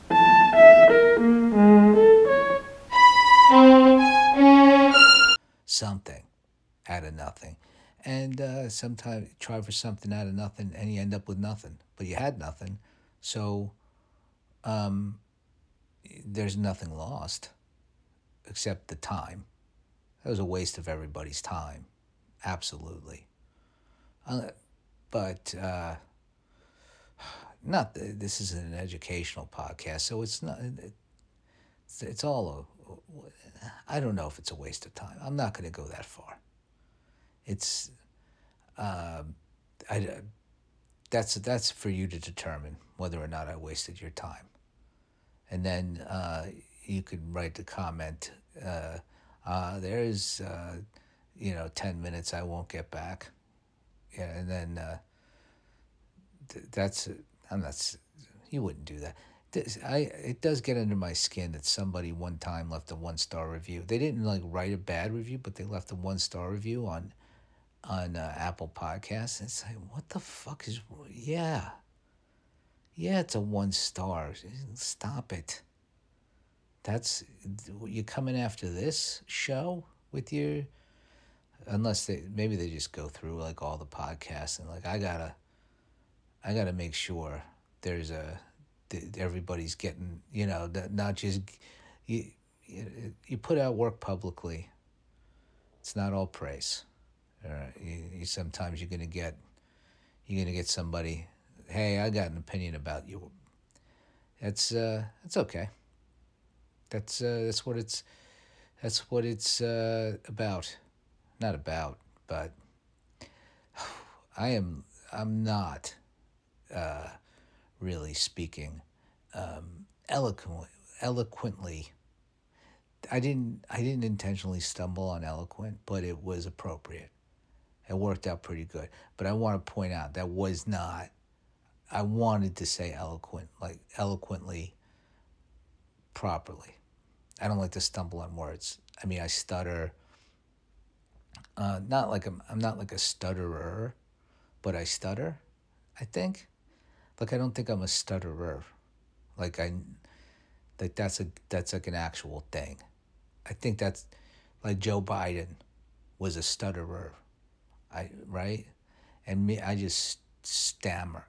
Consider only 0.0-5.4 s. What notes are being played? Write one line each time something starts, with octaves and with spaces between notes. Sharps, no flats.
A5
E5
A#4
A#3
G#3
A4
C#5
B5
C4
G#5
C#4
F6